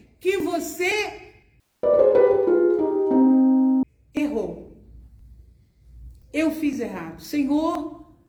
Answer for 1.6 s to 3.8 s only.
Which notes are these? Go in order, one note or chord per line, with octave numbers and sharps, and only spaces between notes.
B4 D5
B4
G#4 C5
G4 B4
G4 B4
F4 G#4
D#4 G4
C4 D#4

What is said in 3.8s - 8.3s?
errou. Eu fiz errado. Senhor,